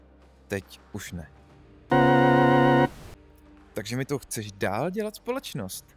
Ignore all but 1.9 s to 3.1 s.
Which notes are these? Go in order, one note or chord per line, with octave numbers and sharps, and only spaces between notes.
C#3 B3 F4 C5 F#5 A#5